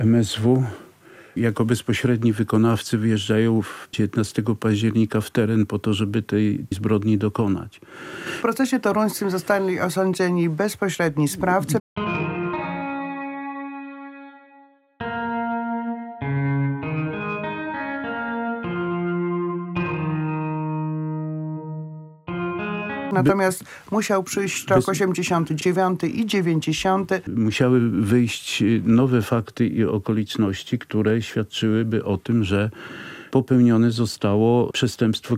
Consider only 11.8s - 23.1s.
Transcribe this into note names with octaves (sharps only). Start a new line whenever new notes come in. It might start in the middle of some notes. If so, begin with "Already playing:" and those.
G#3
F3
D#3
F3
D#4
C#4
A#3
C#3
D#3
G#3
D#4
C#4
A#3
F3
F3
D#3
F3
G#3
C#4